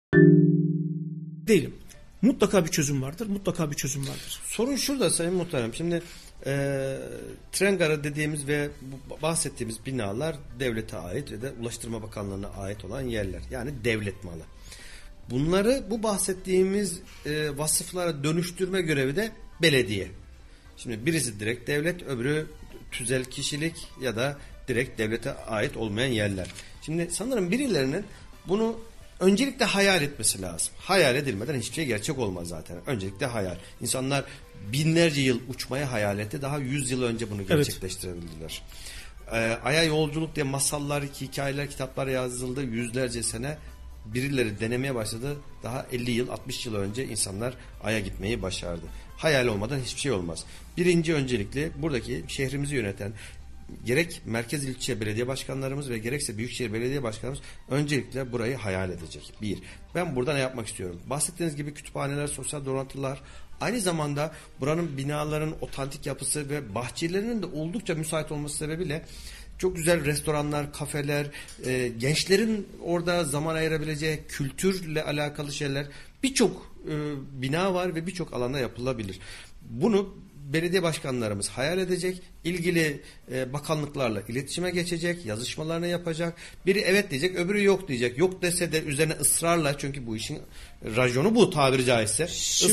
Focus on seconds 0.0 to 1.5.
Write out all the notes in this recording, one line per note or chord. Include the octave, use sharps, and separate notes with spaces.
D#3 F3 D4 F4 G4 A6